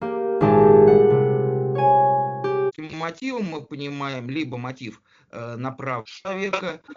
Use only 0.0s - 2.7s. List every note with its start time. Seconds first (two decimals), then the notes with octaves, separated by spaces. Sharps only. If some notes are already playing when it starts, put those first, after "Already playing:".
0.01 A#3 G4
0.41 G#1 A#2 G#3 G4 A5
0.87 G3 F#5
1.10 C3
1.75 C#5 G#5
2.44 G4